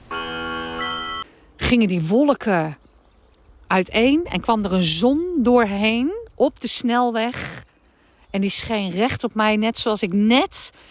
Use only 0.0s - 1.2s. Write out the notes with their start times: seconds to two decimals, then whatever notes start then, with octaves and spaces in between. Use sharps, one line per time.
0.11 E2 C#6 F6 F#7
0.79 E6 B6 G7